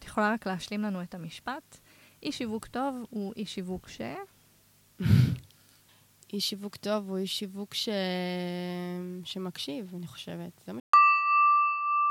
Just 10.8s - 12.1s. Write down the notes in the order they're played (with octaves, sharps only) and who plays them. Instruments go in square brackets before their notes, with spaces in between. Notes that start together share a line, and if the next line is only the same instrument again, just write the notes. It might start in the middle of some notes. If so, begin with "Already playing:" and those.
[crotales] D6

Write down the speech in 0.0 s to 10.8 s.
יכולה רק להשלים לנו את המשפט. אי שיווק טוב הוא אי שיווק ש... איש שיווק טוב הוא איש שיווק ש... שמקשיב, אני חושבת. זה מה